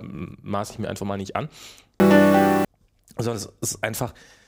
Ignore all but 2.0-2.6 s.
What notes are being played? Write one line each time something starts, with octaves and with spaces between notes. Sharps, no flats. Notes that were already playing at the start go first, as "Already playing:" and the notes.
Already playing: G2 E3 G3 F#4
D4
G4